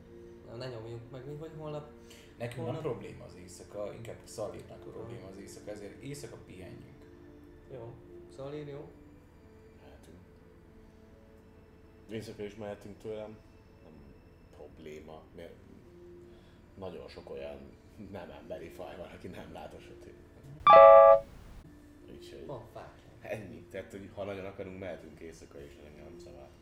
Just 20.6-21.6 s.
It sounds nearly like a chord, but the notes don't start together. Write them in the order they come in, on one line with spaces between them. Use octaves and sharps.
D6 G#5 E5 C#5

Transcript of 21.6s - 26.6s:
Úgyhogy Van fák. Ennyi. Tehát, hogy ha nagyon akarunk, mehetünk éjszaka is, engem nem szabad.